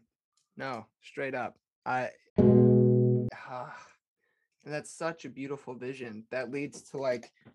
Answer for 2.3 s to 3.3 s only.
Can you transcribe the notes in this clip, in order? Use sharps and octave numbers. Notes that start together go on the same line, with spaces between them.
B2 G#3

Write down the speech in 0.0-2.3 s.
No, straight up. I